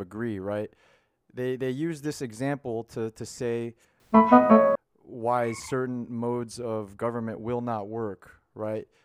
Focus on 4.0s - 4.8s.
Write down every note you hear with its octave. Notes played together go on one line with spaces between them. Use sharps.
A3 B5
B3 D#5
A3 C#5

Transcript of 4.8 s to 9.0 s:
why certain modes of government will not work, right?